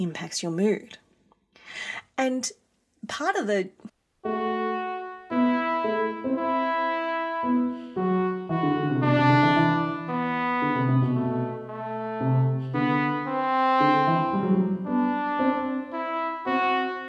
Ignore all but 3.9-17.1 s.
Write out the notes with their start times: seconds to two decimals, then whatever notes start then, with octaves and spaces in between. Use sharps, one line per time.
4.25 A3 F#4
5.31 B3 E4
5.84 A3
6.24 C4
6.38 E4
7.43 B3
7.96 F#3 F#4
8.49 E3 F#4
8.63 D3
8.83 D3
8.90 C3
9.02 B2 D4
9.16 C3
9.29 D3
9.42 E3
9.56 E3
10.09 B3
10.62 D3
10.75 C3
10.89 C3
11.02 B2
11.15 A3
11.68 A3
12.20 C3
12.74 D3 B3
13.27 C4
13.80 D3
14.07 E3
14.33 G3
14.43 F#3
14.53 G3
14.86 B3 D4
15.39 C4
15.93 E4
16.46 C4 F#4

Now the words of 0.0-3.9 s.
impacts your mood. And part of the